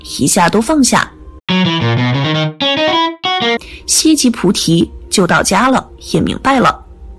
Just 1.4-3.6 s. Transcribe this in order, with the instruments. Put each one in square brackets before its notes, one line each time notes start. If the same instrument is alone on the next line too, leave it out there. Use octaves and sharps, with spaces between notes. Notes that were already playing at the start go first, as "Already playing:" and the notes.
[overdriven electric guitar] F#3
E3
A#2
B2
C#3
D#3
D#3
C#4
D#4
F#4
E4
F#4
A#3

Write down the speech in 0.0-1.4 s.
一下都放下，